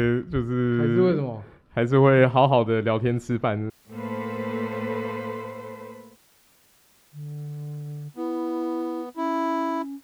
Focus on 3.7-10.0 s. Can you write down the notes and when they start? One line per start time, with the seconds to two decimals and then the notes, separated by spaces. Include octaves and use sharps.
3.90 A2 A#3 A4 B4 C5
7.13 D3
8.16 B3 E4
9.17 C#4 E4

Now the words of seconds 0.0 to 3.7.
就是还是为什么？还是会好好的聊天吃饭。